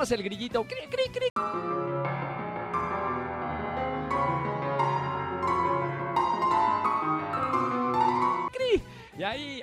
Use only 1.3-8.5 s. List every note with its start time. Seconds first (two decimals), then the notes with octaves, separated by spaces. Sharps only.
1.36 G#3 D6 E6
1.53 F3
1.71 C#3
1.87 C#3
2.05 A#1
2.22 A#1
2.39 G#3
2.56 A#1
2.73 E1 C6 D6
2.91 G3
3.08 B2
3.25 E1
3.42 D#2
3.59 G#3
3.77 C4
3.94 D#2
4.11 C#3 B5 C#6
4.28 E3
4.45 G#3
4.62 C#3
4.79 F#3 A#5 C6
4.96 F1
5.13 F1
5.31 F#3
5.43 C6
5.47 F3 B5 C#6
5.65 C#3
5.82 G#1
5.99 F3
6.16 F3 A#5 C6
6.33 G#3
6.42 C6
6.51 G2 A5 B5
6.67 G#3
6.84 G#3 C#6 D#6
7.02 D#3
7.19 G2
7.33 C4 E6
7.43 D#6
7.53 B2 C6 D6
7.71 B3
7.88 B2
7.94 A5
8.01 A#5
8.05 B2 B5
8.15 C6
8.22 F3 B5 C#6